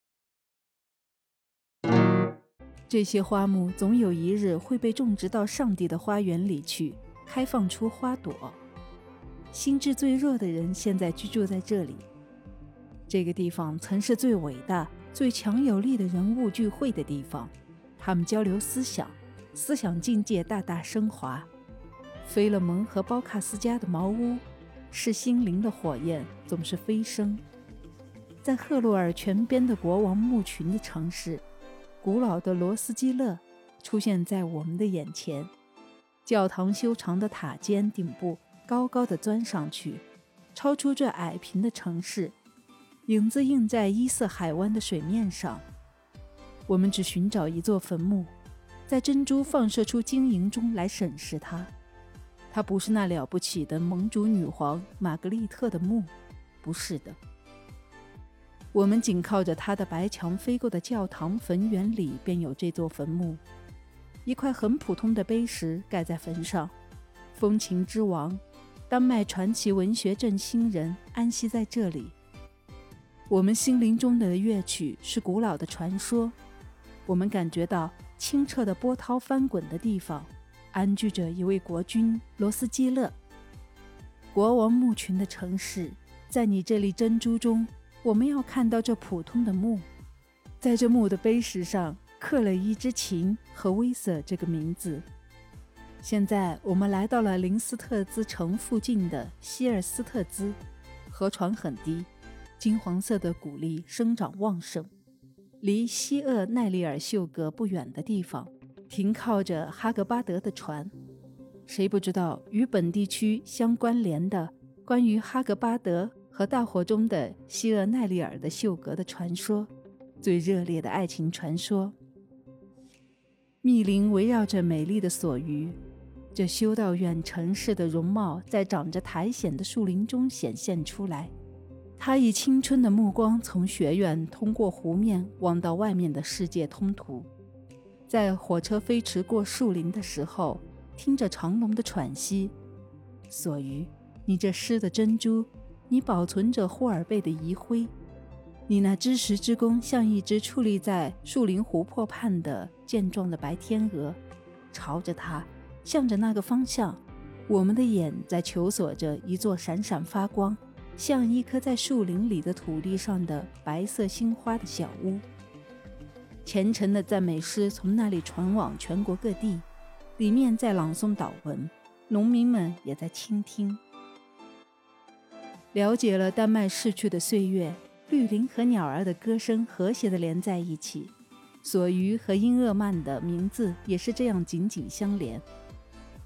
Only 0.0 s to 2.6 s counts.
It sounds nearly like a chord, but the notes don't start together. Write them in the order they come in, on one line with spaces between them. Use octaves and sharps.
E3 A#2 F#3 D#3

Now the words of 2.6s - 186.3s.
这些花木总有一日会被种植到上帝的花园里去，开放出花朵。心智最弱的人现在居住在这里。这个地方曾是最伟大、最强有力的人物聚会的地方，他们交流思想，思想境界大大升华。菲勒蒙和包卡斯家的茅屋，是心灵的火焰总是飞升。在赫洛尔泉边的国王墓群的城市，古老的罗斯基勒出现在我们的眼前。教堂修长的塔尖顶部高高的钻上去，超出这矮平的城市，影子映在伊瑟海湾的水面上。我们只寻找一座坟墓，在珍珠放射出晶莹中来审视它。它不是那了不起的盟主女皇玛格丽特的墓，不是的。我们紧靠着它的白墙飞过的教堂坟园里，便有这座坟墓，一块很普通的碑石盖在坟上。风情之王，丹麦传奇文学振兴人安息在这里。我们心灵中的乐曲是古老的传说。我们感觉到清澈的波涛翻滚的地方，安居着一位国君罗斯基勒。国王墓群的城市，在你这粒珍珠中。我们要看到这普通的墓，在这墓的碑石上刻了一只琴和威瑟这个名字。现在我们来到了林斯特兹城附近的希尔斯特兹，河床很低，金黄色的谷粒生长旺盛。离西厄奈利尔秀阁不远的地方，停靠着哈格巴德的船。谁不知道与本地区相关联的关于哈格巴德？和大火中的希厄奈利尔的秀格的传说，最热烈的爱情传说。密林围绕着美丽的索鱼，这修道院城市的容貌在长着苔藓的树林中显现出来。他以青春的目光从学院通过湖面望到外面的世界通途，在火车飞驰过树林的时候，听着长龙的喘息。索鱼，你这湿的珍珠。你保存着霍尔贝的遗灰，你那知识之弓像一只矗立在树林湖泊畔的健壮的白天鹅，朝着它，向着那个方向，我们的眼在求索着一座闪闪发光、像一颗在树林里的土地上的白色星花的小屋。虔诚的赞美诗从那里传往全国各地，里面在朗诵祷文，农民们也在倾听。了解了丹麦逝去的岁月。绿林和鸟儿的歌声和谐地连在一起，索鱼和英厄曼的名字也是这样紧紧相连。